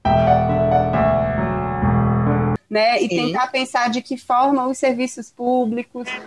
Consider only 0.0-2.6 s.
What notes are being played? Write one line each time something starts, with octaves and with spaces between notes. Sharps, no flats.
E1 E5 G5
D5 F#5
D3 E5
D5 F#5
D2 E5
F#3
E1
D3